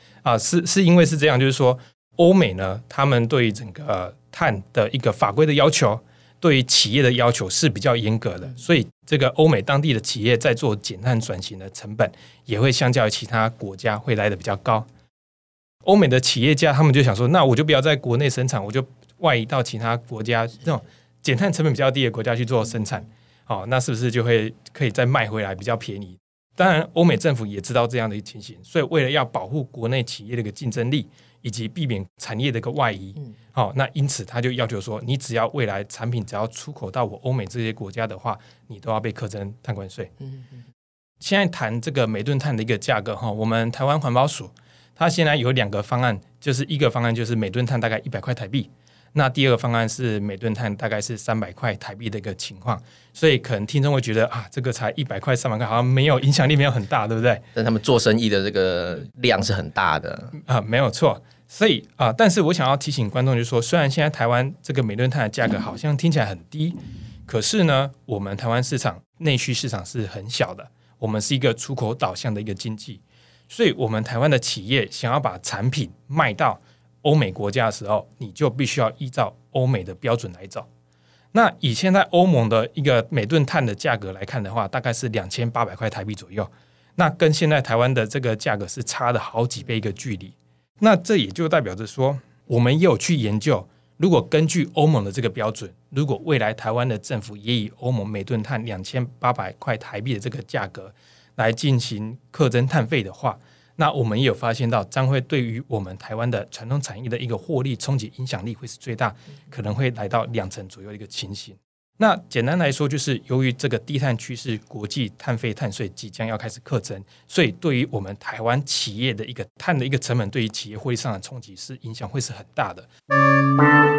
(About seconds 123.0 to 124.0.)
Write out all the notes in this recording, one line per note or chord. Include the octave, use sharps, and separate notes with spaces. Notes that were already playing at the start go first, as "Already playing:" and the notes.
C#3 C#5 D5
D3 B3 A4